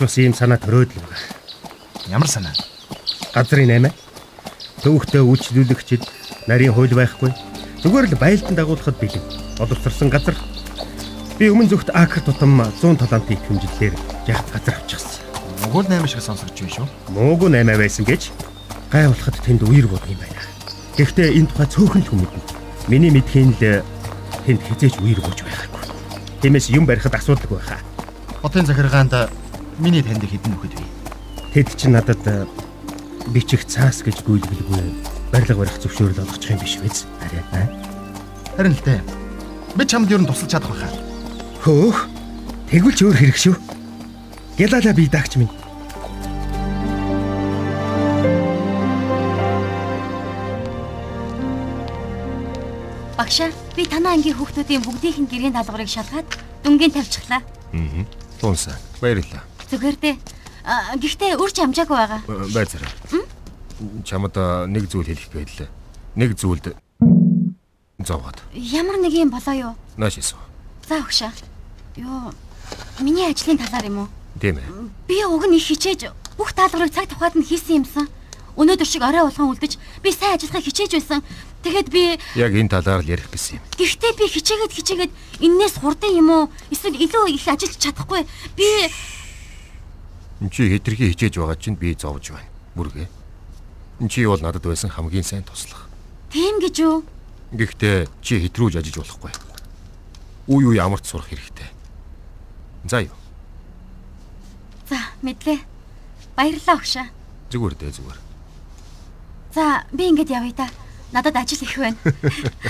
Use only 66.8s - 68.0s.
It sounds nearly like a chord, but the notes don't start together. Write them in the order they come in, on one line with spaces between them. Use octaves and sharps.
A#3 E3 F#3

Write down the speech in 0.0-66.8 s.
бас ийм санаа төрөөд л байгаа. Ямар санаа? Газрын 8 төвхтөө үйлчлүүлэгчид нарийн хууль байхгүй. Зүгээр л байлдан дагуулхад бэлэн. Боловсрсан газар. Би өмнө зүгт акр тутам 100 талантын хэмжлэлээр яг газар авчихсан. Монгол 8 шиг сонсогдож байна шүү. Муугүй 8 байсан гэж гай болоход тэнд үер бод юм байна. Гэхдээ энэ тухай цөөхөн л мэднэ. Миний мэдхийн л тэнд хизээж үер бож байхгүй. Тиймээс юм барихад асуудаг байхаа. Хотын захиргаанд миний танд хэдэн нөхөд вэ? Тэд чинь надад э, бичих цаас гэж гүйлгэлгүй барилга барих зөвшөөрөл олгочих юм биш биз? Арай. Харин л дээ. Би чамд юу н тусалж чадах байхаа. Хөөх. Тэгвэл ч өөр хэрэг шүү. Гялалаа би дагч минь. Багшаа, би танаа ангийн хүүхдүүдийн бүгдийнх нь гэрийн даалгаврыг шалгаад дүнгийн тавьчихлаа. Аа. Тунсаа. Баярлалаа. Зүгээр дээ. Гэхдээ үрч амжаагүй байгаа. Байцаарай. Чамд а, нэг зүйл хэлэх гэлээ. Нэг зүйлд